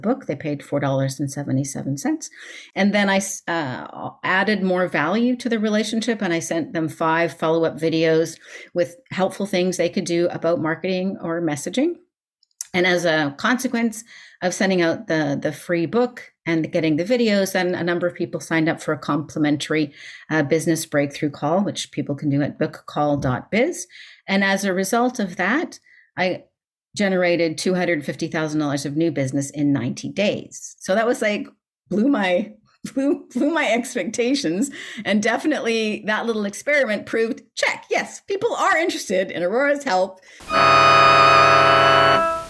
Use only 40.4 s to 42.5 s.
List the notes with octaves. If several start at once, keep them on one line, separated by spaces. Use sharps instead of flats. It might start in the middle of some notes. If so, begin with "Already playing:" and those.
G2 C#3 E4 D#6 F#6